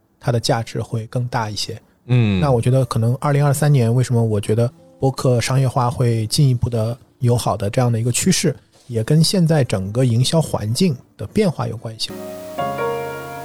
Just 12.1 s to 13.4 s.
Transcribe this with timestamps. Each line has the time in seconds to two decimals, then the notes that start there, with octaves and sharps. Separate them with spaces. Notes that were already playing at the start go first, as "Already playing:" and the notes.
Already playing: G#2 F#3 C#4 D#5
12.58 F2 C#3 G#3 C#5 F5
12.78 A#4 C#5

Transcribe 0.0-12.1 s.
它的价值会更大一些。嗯，那我觉得可能二零二三年为什么我觉得播客商业化会进一步的友好的这样的一个趋势，也跟现在整个营销环境的变化有关系。